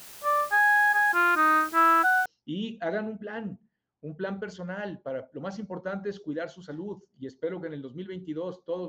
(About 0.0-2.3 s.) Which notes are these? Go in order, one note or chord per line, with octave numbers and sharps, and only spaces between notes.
D5
G#5
G#5
F4
D#4
E4
F#5